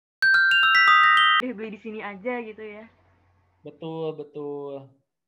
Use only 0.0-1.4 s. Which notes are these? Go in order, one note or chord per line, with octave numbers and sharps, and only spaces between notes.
G6
F6
F7
E6
B6
D#6
A#6
G7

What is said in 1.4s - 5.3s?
deh beli di sini aja gitu ya betul betul.